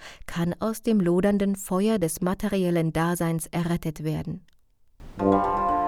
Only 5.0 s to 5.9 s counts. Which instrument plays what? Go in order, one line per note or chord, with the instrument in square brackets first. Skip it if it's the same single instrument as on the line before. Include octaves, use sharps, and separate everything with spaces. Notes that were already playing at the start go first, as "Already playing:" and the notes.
[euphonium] G2 [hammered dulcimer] F3
[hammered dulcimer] G3
F3
F3
D3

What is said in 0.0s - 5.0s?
kann aus dem lodernden Feuer des materiellen Daseins errettet werden.